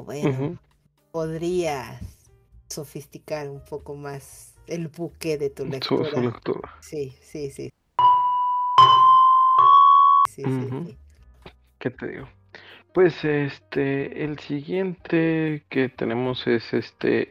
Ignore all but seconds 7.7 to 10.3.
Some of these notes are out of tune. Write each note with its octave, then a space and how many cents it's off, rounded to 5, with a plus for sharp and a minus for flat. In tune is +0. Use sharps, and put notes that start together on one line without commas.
B5 +5
C6 -10
C#6 +15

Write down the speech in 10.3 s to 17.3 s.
sí, sí, ¿Qué te digo? Pues este, el siguiente que tenemos es este,